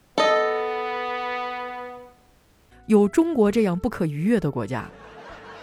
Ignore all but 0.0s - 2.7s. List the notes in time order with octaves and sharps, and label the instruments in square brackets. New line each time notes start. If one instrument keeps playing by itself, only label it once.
[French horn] B3 [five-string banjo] A4 D#5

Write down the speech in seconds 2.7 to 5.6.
有中国这样不可逾越的国家。